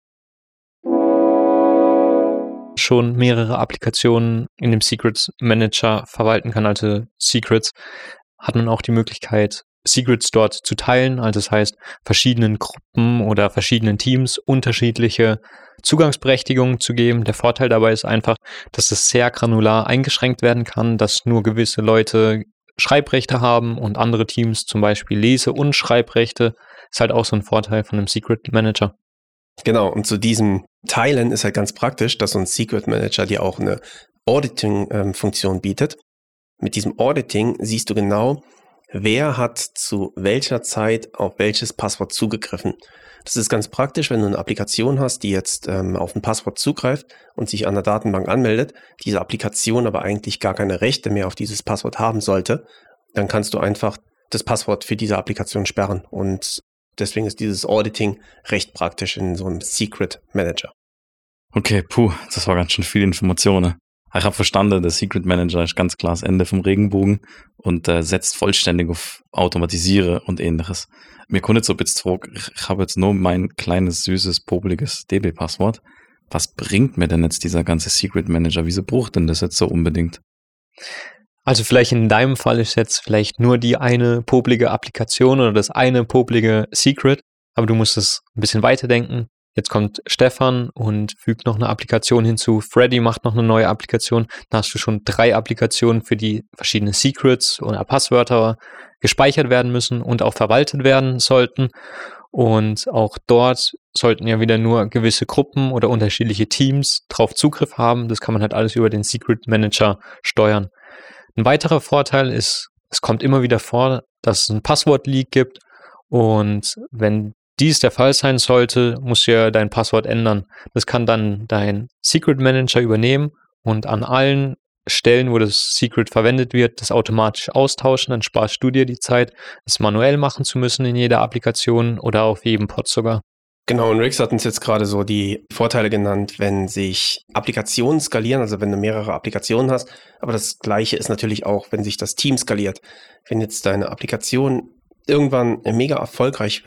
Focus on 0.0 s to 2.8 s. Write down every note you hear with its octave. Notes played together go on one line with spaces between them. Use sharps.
G#3 B3 C#4 E4